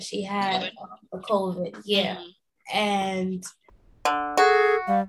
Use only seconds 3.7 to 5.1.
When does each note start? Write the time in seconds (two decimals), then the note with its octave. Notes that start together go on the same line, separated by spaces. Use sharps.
4.05 D3
4.37 F#4 G#4 A4
4.87 G3 F5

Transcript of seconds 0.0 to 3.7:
she had a Um, COVID. Yeah, mm-hmm. and